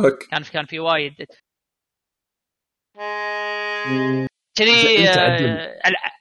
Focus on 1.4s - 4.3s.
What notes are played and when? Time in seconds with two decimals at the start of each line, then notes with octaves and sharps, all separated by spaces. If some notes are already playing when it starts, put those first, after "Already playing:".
2.98 G#3
3.87 C3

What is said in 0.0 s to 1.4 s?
كان في كان في وايد.